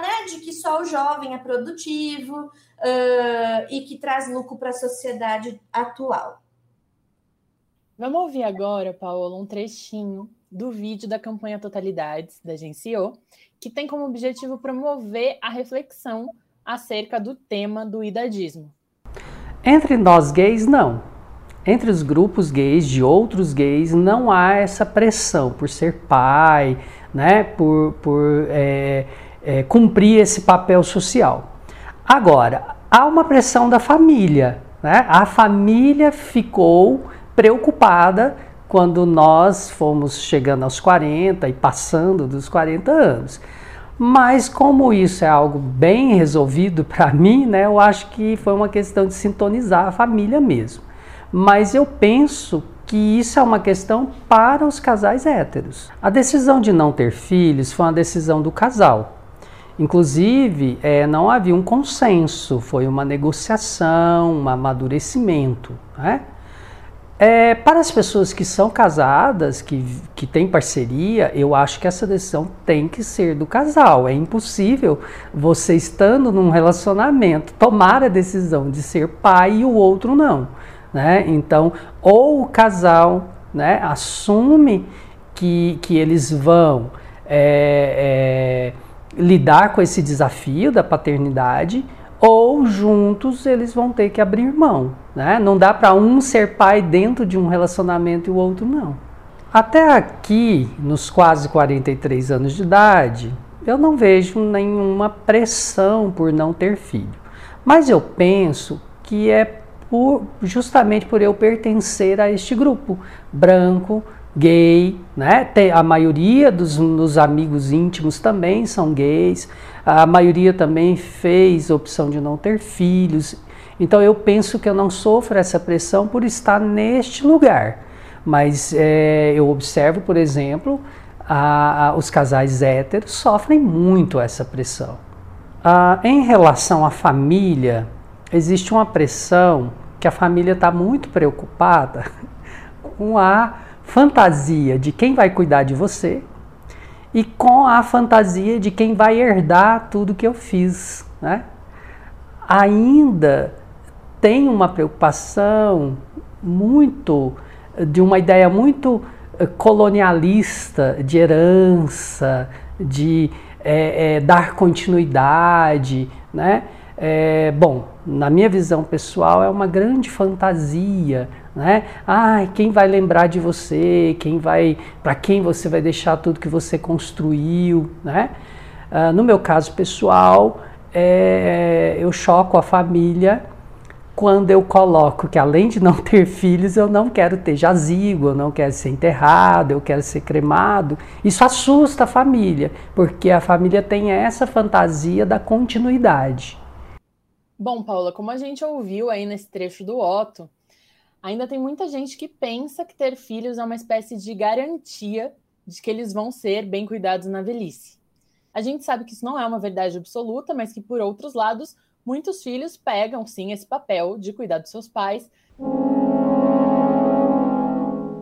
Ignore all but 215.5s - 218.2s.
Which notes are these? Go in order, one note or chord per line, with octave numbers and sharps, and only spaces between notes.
E3 G#3 A3 C4 C#4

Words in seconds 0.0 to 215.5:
né, de que só o jovem é produtivo uh, e que traz lucro para a sociedade atual. Vamos ouvir agora, Paola, um trechinho do vídeo da campanha Totalidades da Agenciou, que tem como objetivo promover a reflexão acerca do tema do idadismo. Entre nós gays, não. Entre os grupos gays de outros gays, não há essa pressão por ser pai, né, por, por é, é, cumprir esse papel social. Agora, há uma pressão da família. Né? A família ficou preocupada quando nós fomos chegando aos 40 e passando dos 40 anos. Mas como isso é algo bem resolvido para mim, né, eu acho que foi uma questão de sintonizar a família mesmo. Mas eu penso que isso é uma questão para os casais héteros. A decisão de não ter filhos foi uma decisão do casal. Inclusive, é, não havia um consenso, foi uma negociação, um amadurecimento. Né? É, para as pessoas que são casadas, que, que têm parceria, eu acho que essa decisão tem que ser do casal. É impossível você, estando num relacionamento, tomar a decisão de ser pai e o outro não. Né? Então, ou o casal né, assume que, que eles vão é, é, lidar com esse desafio da paternidade, ou juntos eles vão ter que abrir mão. Né? Não dá para um ser pai dentro de um relacionamento e o outro não. Até aqui, nos quase 43 anos de idade, eu não vejo nenhuma pressão por não ter filho. Mas eu penso que é por, justamente por eu pertencer a este grupo branco, gay, né? Tem, a maioria dos, dos amigos íntimos também são gays, a maioria também fez opção de não ter filhos. Então eu penso que eu não sofro essa pressão por estar neste lugar. Mas é, eu observo, por exemplo, a, a, os casais héteros sofrem muito essa pressão. Ah, em relação à família, existe uma pressão que a família está muito preocupada com a fantasia de quem vai cuidar de você e com a fantasia de quem vai herdar tudo que eu fiz. Né? Ainda tem uma preocupação muito, de uma ideia muito eh, colonialista de herança, de é, é, dar continuidade, né? É, bom, na minha visão pessoal, é uma grande fantasia, né? Ah, quem vai lembrar de você? Quem vai, para quem você vai deixar tudo que você construiu, né? Ah, no meu caso pessoal, é, eu choco a família quando eu coloco que além de não ter filhos, eu não quero ter jazigo, eu não quero ser enterrado, eu quero ser cremado. Isso assusta a família, porque a família tem essa fantasia da continuidade. Bom, Paula, como a gente ouviu aí nesse trecho do Otto, ainda tem muita gente que pensa que ter filhos é uma espécie de garantia de que eles vão ser bem cuidados na velhice. A gente sabe que isso não é uma verdade absoluta, mas que, por outros lados, muitos filhos pegam sim esse papel de cuidar dos seus pais,